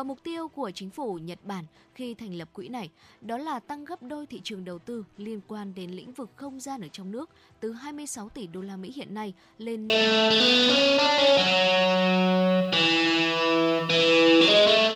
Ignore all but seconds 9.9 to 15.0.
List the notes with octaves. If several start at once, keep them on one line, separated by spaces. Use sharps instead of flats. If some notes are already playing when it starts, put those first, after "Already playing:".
Already playing: A3
A3
B3
C#4
D4
C#4
F#3
E3
E3
F#3
G#3
A3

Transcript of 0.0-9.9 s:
mục tiêu của chính phủ Nhật Bản khi thành lập quỹ này đó là tăng gấp đôi thị trường đầu tư liên quan đến lĩnh vực không gian ở trong nước từ 26 tỷ đô la Mỹ hiện nay lên